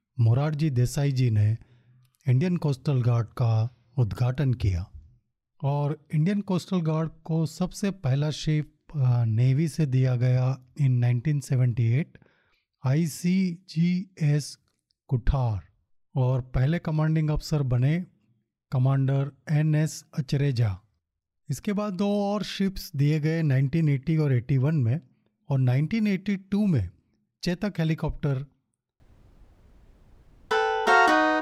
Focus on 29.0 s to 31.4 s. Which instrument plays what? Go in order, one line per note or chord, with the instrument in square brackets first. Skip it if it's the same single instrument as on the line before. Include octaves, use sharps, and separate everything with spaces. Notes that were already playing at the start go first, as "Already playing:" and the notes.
[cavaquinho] A4 B4 G5
[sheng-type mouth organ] F#4 A#5 F6 [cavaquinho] A4 C5 F5
[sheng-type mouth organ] D#4 [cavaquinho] F#4 B4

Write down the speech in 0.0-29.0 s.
मोरारजी देसाई जी ने इंडियन कोस्टल गार्ड का उद्घाटन किया। और इंडियन कोस्टल गार्ड को सबसे पहला शिप नेवी से दिया गया इन 1978 आईसीजीएस कुठार और पहले कमांडिंग अफसर बने कमांडर एन एस अचरेजा इसके बाद दो और शिप्स दिए गए 1980 और 81 में और 1982 में चेतक हेलीकॉप्टर